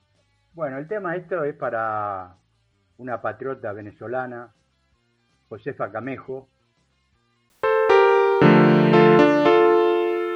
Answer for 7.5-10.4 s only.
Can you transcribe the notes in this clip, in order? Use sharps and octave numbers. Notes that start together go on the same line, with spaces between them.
A4 C5
G4 A#4
D3 F3 A3
F4 A4
D4
F4 A4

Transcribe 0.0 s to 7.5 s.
Bueno, el tema esto es para una patriota venezolana, Josefa Camejo,